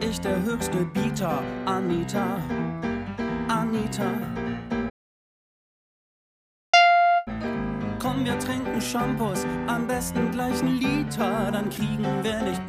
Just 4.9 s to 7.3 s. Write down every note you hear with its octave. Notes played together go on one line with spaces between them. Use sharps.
F5